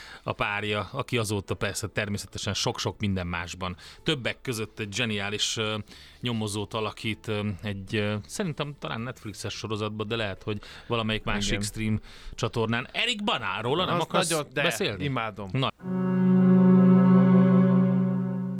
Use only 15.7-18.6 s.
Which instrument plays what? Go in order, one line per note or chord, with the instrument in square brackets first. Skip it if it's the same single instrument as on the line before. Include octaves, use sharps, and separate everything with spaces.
[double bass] C3 F#3